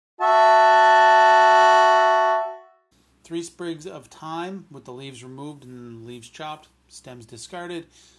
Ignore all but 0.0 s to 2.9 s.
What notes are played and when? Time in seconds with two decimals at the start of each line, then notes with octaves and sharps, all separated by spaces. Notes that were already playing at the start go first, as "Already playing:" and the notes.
0.21 F#4 E5 A5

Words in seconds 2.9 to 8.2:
Three sprigs of thyme with the leaves removed and leaves chopped, stems discarded.